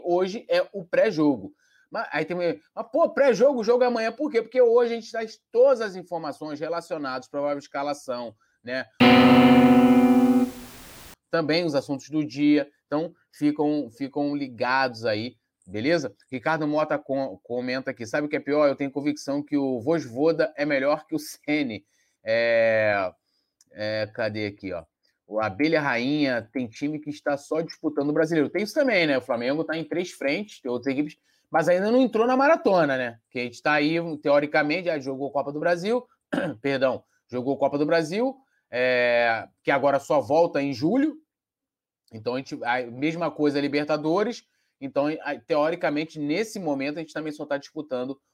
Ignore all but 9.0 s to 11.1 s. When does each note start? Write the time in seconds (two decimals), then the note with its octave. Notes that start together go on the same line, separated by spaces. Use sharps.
9.01 B3 C4 F#4